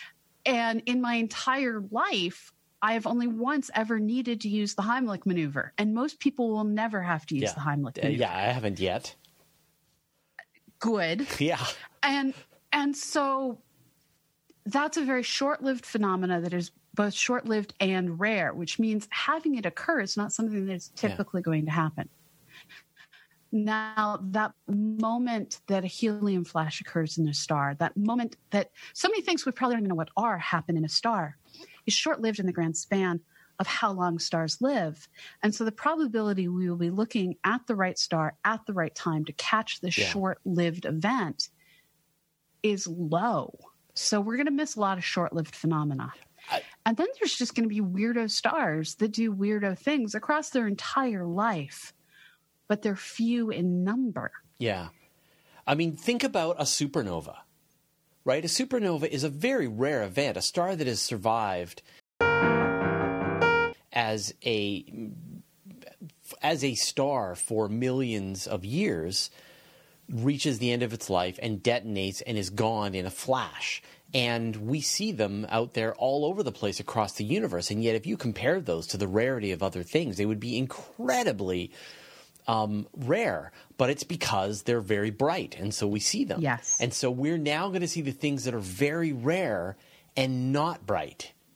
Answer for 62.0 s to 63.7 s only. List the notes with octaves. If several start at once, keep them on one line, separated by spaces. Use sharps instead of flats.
G1 A#4
G2 E3 A#3
A1
G2 E3
A1
G2
E3
E1 A#4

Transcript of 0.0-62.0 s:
And in my entire life, I have only once ever needed to use the Heimlich maneuver, and most people will never have to use yeah. the Heimlich uh, maneuver. yeah, I haven't yet. Good. Yeah. And and so that's a very short lived phenomena that is both short lived and rare, which means having it occur is not something that is typically yeah. going to happen. Now, that moment that a helium flash occurs in a star, that moment that so many things we probably don't even know what are happen in a star, is short lived in the grand span of how long stars live. And so the probability we will be looking at the right star at the right time to catch this yeah. short lived event is low. So we're going to miss a lot of short lived phenomena. I, and then there's just going to be weirdo stars that do weirdo things across their entire life, but they're few in number. Yeah. I mean, think about a supernova, right? A supernova is a very rare event, a star that has survived